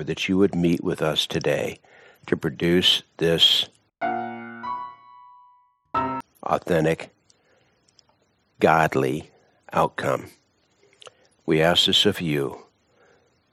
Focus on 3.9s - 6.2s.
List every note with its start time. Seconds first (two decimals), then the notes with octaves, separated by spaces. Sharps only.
4.01 A#2 F5 F#5
4.63 B5 C#6
5.94 C3 A#5 E6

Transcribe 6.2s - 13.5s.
authentic, godly outcome. We ask this of you,